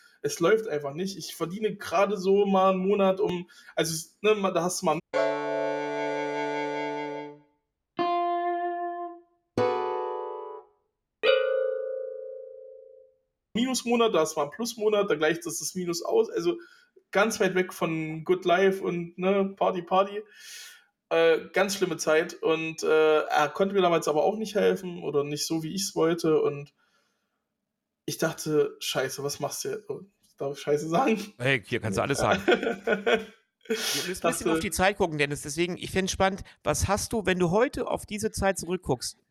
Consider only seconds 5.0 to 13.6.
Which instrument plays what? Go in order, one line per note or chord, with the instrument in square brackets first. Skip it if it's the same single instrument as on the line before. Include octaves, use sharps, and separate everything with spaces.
[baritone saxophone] D3 [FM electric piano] C5 C#5 E5
[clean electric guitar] F4
[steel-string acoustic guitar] F#4 G#4 A4 B4 D5
[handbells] A4 A#4 C5 C#5